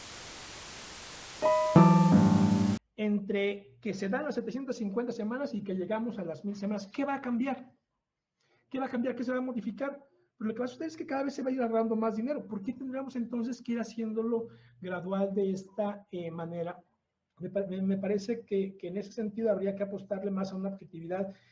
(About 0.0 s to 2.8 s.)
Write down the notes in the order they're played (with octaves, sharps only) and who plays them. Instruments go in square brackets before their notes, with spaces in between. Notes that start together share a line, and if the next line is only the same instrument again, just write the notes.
[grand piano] D#5 B5
[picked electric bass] E3 F#3 [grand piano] A5 D6
[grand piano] A1 G2